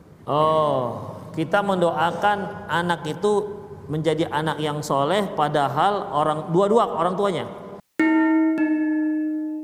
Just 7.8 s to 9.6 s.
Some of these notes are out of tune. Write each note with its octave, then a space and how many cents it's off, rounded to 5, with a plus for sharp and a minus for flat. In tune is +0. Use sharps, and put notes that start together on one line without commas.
D#4 +40
D#4 -15